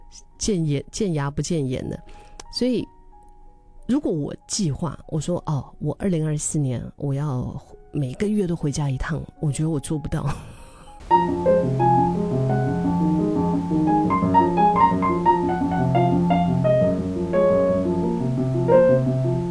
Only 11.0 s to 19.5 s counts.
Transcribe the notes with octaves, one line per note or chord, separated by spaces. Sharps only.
F3 A#5
F2
G#3 C5
C3
F3 G#5
F2
G#3
C3
G#3 F#5
F2
F2
D#3
G#3
F2
F2
D#3
G#3 G#5
F#2
C6
F#2
A#5
F3
G#3 G#5
F#2 C6
A#5
F#2
C6
F3
F3 A#5
F2
F#5
F2
F#5
C3
F3 F5
F2
F2 F5
C3
G#3 D#5
F#2
F#2
F3
G#3 C#5
F#2
F#2
F3
A#3
C3
C3
F3
A#4
A#3 C5
C3
C3
F3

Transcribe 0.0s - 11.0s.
见眼见牙不见眼的，所以如果我计划，我说哦，我二零二四年我要每个月都回家一趟，我觉得我做不到，